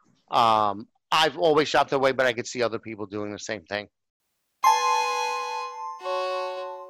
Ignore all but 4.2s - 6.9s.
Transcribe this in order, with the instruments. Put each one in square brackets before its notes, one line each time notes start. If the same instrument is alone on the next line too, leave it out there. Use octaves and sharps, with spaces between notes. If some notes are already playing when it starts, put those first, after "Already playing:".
[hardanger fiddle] B4 G#5 [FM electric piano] A5 C6
[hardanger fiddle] F#4 C#5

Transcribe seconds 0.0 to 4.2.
Um, I've always shopped that way, but I could see other people doing the same thing.